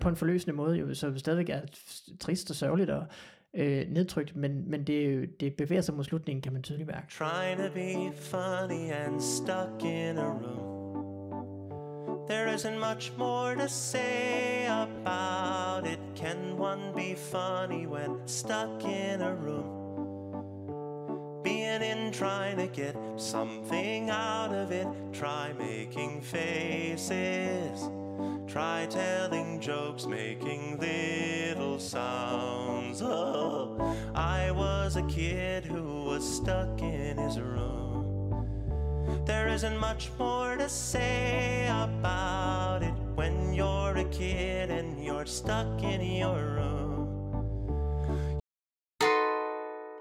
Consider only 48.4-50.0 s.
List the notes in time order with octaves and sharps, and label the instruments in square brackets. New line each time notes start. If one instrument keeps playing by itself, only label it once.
[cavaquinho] D#4 F#4 C6 [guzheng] A4 B4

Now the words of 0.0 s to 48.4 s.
På en forløsende måde, jo, så det stadigvæk er trist og sørgeligt og øh, nedtrykt, men, men det, jo- det bevæger sig mod slutningen, kan man tydeligt mærke. Trying to be funny and stuck in a room. There isn't much more to say about it. Can one be funny when stuck in a room? Being in, trying to get something out of it. Try making faces. Try telling jokes, making little sounds. Oh, I was a kid who was stuck in his room. There isn't much more to say about it when you're a kid and you're stuck in your room.